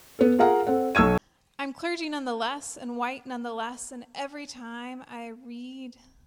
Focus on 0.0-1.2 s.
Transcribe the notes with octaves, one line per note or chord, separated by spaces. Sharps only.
B3 A4
F4 G#4 A#4 F5 F#5 A#5
C4 A4 F#5
B1 C#6 E6 G#6 D#7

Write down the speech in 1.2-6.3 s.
I'm clergy nonetheless, and white nonetheless. And every time I read